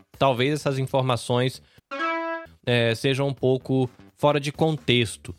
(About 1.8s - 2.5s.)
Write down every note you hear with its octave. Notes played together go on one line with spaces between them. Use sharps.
C#4
E4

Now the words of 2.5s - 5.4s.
é, sejam um pouco fora de contexto.